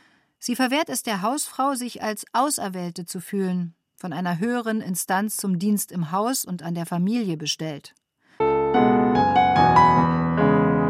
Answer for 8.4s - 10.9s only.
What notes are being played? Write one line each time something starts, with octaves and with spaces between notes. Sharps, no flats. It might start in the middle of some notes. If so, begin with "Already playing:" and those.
Already playing: C#2 A4
B2 G#3 B3 F#5
F#1 G#5
F#5
E2 B2 G#5
B5
E2
C#3 G#3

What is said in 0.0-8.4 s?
Sie verwehrt es der Hausfrau, sich als Auserwählte zu fühlen, von einer höheren Instanz zum Dienst im Haus und an der Familie bestellt.